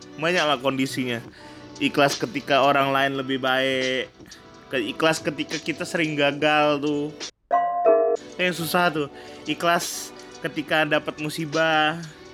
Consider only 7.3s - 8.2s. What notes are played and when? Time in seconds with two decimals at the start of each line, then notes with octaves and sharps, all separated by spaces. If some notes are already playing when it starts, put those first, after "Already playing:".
7.51 D5 F5 C6
7.85 D#4 G#4 A#4 E5